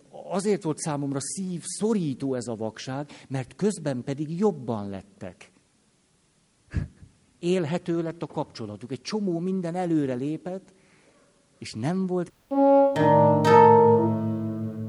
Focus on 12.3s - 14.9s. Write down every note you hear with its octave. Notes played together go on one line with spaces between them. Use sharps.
C#4
A2 D#3 D4
D#4 A4 A#4
E4